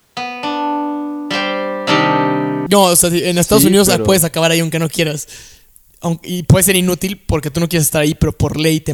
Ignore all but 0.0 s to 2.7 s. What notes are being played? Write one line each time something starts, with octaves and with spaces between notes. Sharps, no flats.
B3
D4
G3 G4 C5 G5
C3 D#3 G3 D4 D#4 G4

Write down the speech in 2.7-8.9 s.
No, o sea, si en Estados Sí, Unidos pero- puedes acabar ahí aunque no quieras. Aunque- y puede ser inútil porque tú no quieres estar ahí, pero por ley te